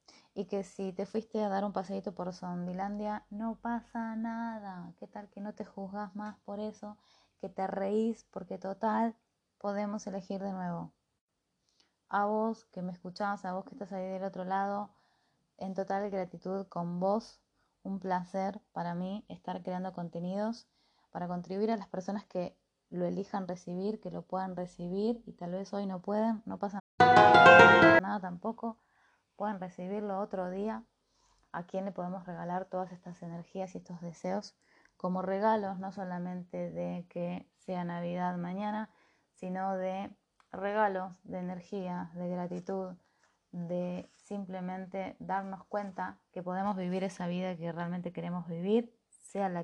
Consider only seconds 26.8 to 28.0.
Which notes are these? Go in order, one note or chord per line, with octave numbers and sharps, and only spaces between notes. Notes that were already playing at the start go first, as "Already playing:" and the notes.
B3
G#3
F5
C5
A#4
E4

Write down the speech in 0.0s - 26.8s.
y que si te fuiste a dar un paseíto por Sondilandia no pasa nada, qué tal que no te juzgas más por eso, que te reís porque total podemos elegir de nuevo. A vos que me escuchás, a vos que estás ahí del otro lado, en total gratitud con vos, un placer para mí estar creando contenidos para contribuir a las personas que lo elijan recibir, que lo puedan recibir y tal vez hoy no pueden, no pasa